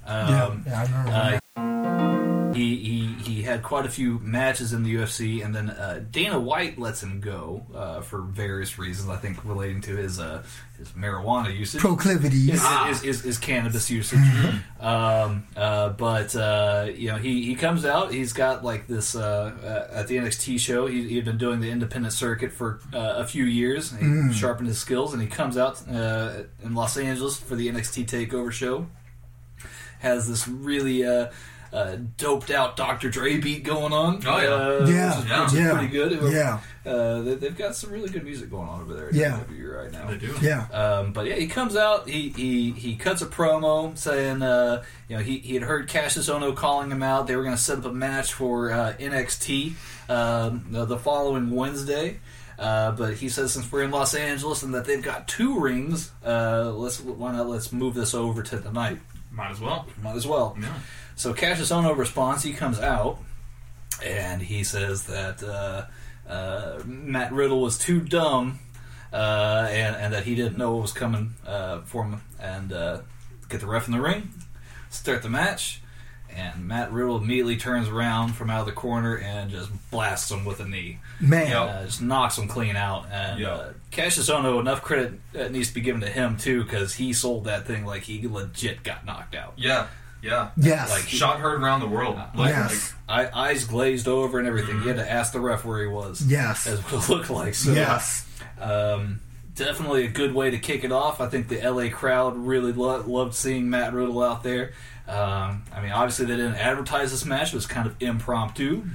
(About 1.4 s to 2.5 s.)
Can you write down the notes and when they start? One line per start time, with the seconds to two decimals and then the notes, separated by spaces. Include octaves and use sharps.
1.56 A#2
1.84 F3
1.99 D#4
2.12 F3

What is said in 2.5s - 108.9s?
he, he he had quite a few matches in the UFC, and then uh, Dana White lets him go uh, for various reasons. I think relating to his marijuana usage proclivities. is, is, is, is cannabis usage. um, uh, but uh, you know, he, he comes out. He's got like this uh, uh, at the NXT show. He, he'd been doing the independent circuit for uh, a few years. He sharpened his skills, and he comes out uh, in Los Angeles for the NXT Takeover show. Has this really. Uh, doped out Dr. Dre beat going on. Oh, yeah. uh, Yeah, which is, yeah, which is yeah, pretty good. yeah. uh, they, they've got some really good music going on over there. at Yeah. WWE right now. they do. Yeah, Um, but yeah, he comes out. He he, he cuts a promo saying, uh, you know, he, he had heard Kassius Ohno calling him out. They were going to set up a match for uh, NXT um, the, the following Wednesday. Uh, but he says since we're in Los Angeles and that they've got two rings, uh, let's why not let's move this over to tonight. Might as well. Might as well. Yeah. So Kassius Ohno responds. He comes out and he says that uh, uh, Matt Riddle was too dumb uh, and, and that he didn't know what was coming uh, for him. And uh, get the ref in the ring, start the match, and Matt Riddle immediately turns around from out of the corner and just blasts him with a knee. man. Yep. Uh, just knocks him clean out. And Yeah. uh, Kassius Ohno, enough credit uh, needs to be given to him too because he sold that thing like he legit got knocked out. Yeah. Yeah. Yes. Like, Shot heard around the world. Like, Yes. I, eyes glazed over and everything. You had to ask the ref where he was. Yes. as what it looked like. So, yes. um, definitely a good way to kick it off. I think the LA crowd really lo- loved seeing Matt Riddle out there. Um, I mean, obviously they didn't advertise this match; it was kind of impromptu.